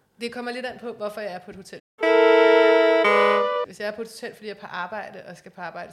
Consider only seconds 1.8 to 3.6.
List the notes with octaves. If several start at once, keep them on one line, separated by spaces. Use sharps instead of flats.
E4 A4 A#4
G#3 B4 D5